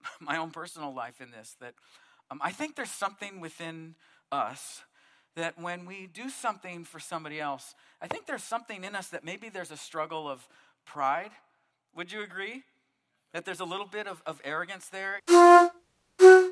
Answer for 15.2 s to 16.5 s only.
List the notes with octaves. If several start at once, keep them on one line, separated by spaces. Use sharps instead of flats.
F4
F#4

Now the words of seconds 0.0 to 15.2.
my own personal life in this that um, I think there's something within us that when we do something for somebody else, I think there's something in us that maybe there's a struggle of pride. Would you agree? That there's a little bit of, of arrogance there.